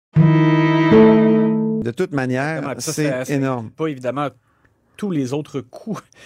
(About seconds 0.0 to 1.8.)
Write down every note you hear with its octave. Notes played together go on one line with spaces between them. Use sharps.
D#3 F3 D#4 E4
A3 A4